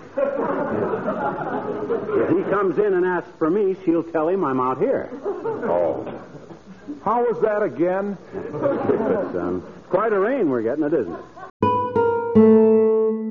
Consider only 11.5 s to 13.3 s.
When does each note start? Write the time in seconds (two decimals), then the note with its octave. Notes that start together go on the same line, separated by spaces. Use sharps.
11.62 B4
11.96 A#4
12.35 A3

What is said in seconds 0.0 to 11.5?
if he comes in and asks for me, she'll tell him I'm out here. Oh. How was that again? It's um, quite a rain we're getting, it isn't it?